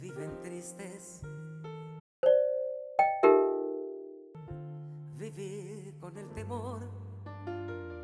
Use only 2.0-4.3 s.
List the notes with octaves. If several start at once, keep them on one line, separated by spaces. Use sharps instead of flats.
C5 D5
D#5 G5
D#4 F4 G4 A4 A#4 E5